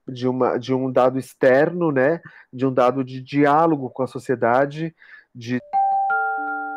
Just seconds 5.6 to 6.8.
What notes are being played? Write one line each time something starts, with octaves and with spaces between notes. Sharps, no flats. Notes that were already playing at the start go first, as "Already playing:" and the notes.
Already playing: D5
G5
D5
G5
A4 F6
D4
F6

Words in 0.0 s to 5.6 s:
de uma de um dado externo, né, de um dado de diálogo com a sociedade, de,